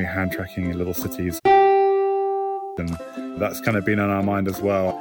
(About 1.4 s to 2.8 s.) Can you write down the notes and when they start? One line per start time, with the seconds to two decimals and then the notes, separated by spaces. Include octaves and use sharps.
1.45 G4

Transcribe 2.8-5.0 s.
And that's kind of been on our mind as well.